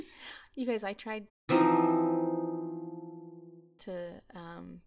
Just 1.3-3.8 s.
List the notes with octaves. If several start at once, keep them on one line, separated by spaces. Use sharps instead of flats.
E3 F3 C4 D#4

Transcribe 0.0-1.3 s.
You guys, I tried